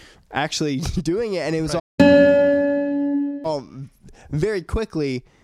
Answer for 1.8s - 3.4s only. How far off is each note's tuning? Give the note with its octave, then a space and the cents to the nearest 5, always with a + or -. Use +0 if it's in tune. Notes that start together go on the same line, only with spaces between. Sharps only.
C#4 +45